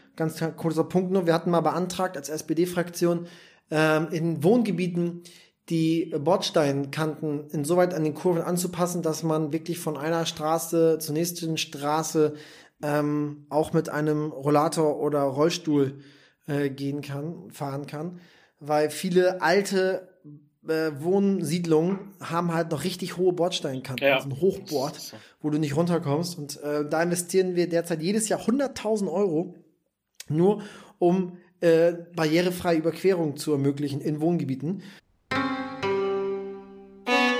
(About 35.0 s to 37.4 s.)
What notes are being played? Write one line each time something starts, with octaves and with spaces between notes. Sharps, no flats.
C4 C#4
G3
B3 C#4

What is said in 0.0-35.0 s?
Ganz kurzer Punkt nur. Wir hatten mal beantragt als SPD-Fraktion ähm, in Wohngebieten die Bordsteinkanten insoweit an den Kurven anzupassen, dass man wirklich von einer Straße zur nächsten Straße ähm, auch mit einem Rollator oder Rollstuhl äh, gehen kann, fahren kann, weil viele alte äh, Wohnsiedlungen haben halt noch richtig hohe Bordsteinkanten, Ja. also ein Hochbord, wo du nicht runterkommst. Und äh, da investieren wir derzeit jedes Jahr 100.000 Euro nur um äh, barrierefreie Überquerung zu ermöglichen in Wohngebieten.